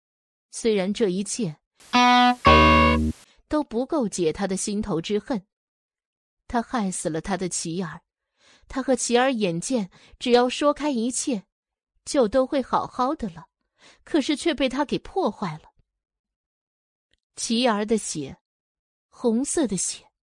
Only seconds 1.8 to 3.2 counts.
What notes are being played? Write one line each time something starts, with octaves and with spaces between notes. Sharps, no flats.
B3
D#2 B4 C#5